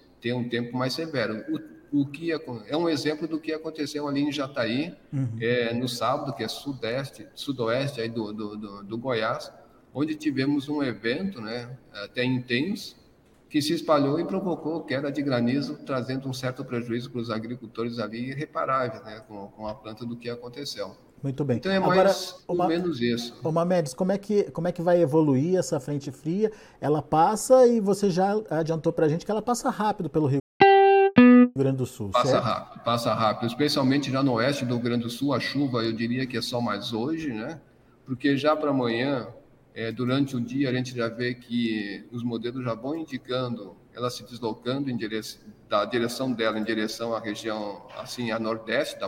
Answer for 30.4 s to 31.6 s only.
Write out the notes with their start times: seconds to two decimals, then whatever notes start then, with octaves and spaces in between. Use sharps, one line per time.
30.61 G4
31.18 B3